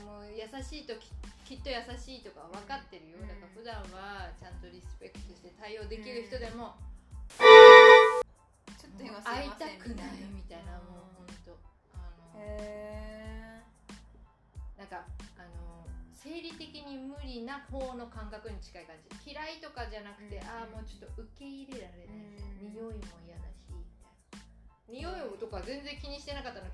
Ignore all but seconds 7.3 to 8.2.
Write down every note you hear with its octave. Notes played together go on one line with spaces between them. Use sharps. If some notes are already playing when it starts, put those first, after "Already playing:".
A4 B4 B5 D6 A#6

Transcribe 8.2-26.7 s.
ちょっと今会いたくないみたいなもう本当あのへなんかあの生理的に無理な方の感覚に近い感じ。嫌いとかじゃなくて、うんああもうちょっと受け入れられない。うん匂いも嫌だしみたいな。匂いとか全然気にしてなかったの。